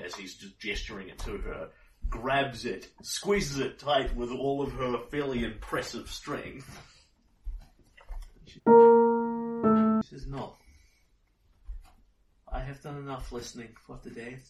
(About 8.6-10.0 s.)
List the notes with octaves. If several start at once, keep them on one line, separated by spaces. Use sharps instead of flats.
A#3 A#4
A3 A4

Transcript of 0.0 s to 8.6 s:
as he's just gesturing it to her, grabs it, squeezes it tight with all of her fairly impressive strength. She